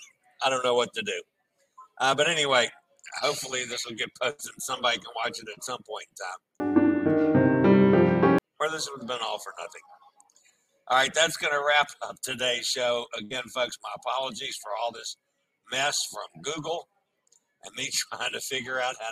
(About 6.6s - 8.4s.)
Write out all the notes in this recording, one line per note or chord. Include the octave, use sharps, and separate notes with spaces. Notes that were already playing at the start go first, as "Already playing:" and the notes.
Already playing: D4 F#4 G#4
D4
D#3
C3
G3
F3 G4
C#4 G4